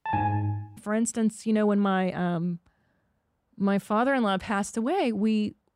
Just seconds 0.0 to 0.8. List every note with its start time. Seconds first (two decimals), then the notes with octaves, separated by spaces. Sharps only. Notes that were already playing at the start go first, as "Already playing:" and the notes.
0.06 A5
0.13 G#2 G#5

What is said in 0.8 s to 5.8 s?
For instance, you know, when my um, my father-in-law passed away, we